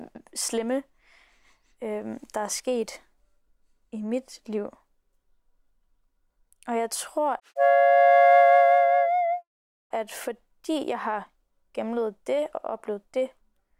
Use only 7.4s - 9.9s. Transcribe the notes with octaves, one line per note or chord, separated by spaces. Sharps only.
C#5 F5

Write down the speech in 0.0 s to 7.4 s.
slemme, øh, der er sket i mit liv. Og jeg tror,